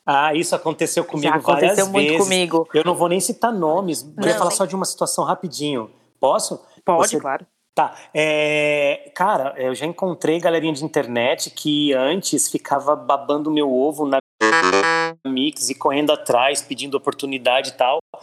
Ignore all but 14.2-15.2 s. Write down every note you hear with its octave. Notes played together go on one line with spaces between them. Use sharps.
A2
E3
F#2
G2
E3